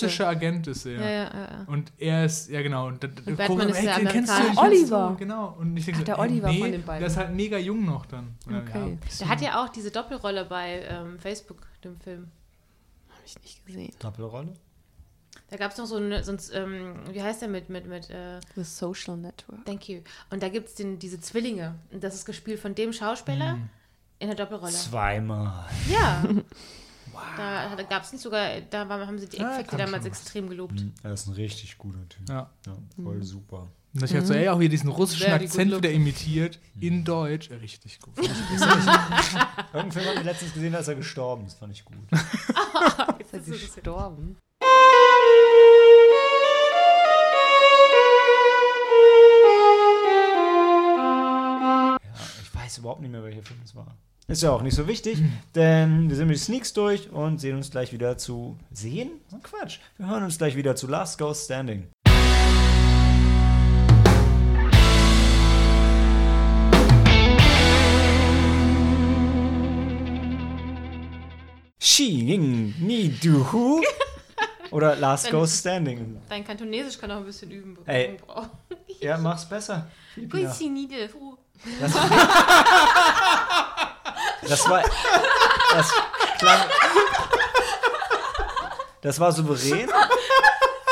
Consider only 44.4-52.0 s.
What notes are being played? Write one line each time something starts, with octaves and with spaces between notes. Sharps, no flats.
C5
B4
A#4
A#4
C#5
D5
F5
D#5
C#5
B4
A#4
G#4
G4
F4
C4
C4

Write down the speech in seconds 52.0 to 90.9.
Ja, ich weiß überhaupt nicht mehr, welcher Film es war. Ist ja auch nicht so wichtig, denn wir sind mit den Sneaks durch und sehen uns gleich wieder zu. Sehen? So Quatsch. Wir hören uns gleich wieder zu Last Ghost Standing. Shi Ying Ni Du Hu oder Last Ghost Standing. Dein Kantonesisch kann auch ein bisschen üben. Ey. brauchen. Ja, mach's besser. Grüezi, Niede. Fu. Das, das war. Das klang. Das war souverän, Ist